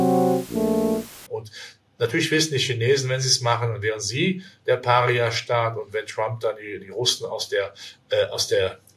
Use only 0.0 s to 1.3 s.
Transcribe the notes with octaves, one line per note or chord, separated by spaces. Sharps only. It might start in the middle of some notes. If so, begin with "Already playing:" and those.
Already playing: C3 F#3 C4 F#4
A#1 A#2 A3